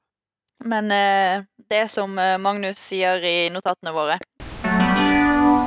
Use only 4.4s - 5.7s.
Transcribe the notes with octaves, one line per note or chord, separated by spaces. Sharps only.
F#3 A3
G3 B3
B3 D4